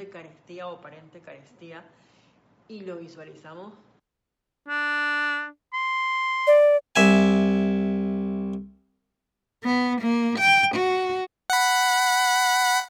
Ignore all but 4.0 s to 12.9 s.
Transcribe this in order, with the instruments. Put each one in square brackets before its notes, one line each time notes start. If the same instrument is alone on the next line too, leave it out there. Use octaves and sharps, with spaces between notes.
[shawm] D4
C6
[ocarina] D5
[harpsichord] C2 E5 G#5
[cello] B3
A#3
G5
F#4
[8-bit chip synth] F#5 B5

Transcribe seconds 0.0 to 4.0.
de carestía o aparente carestía y lo visualizamos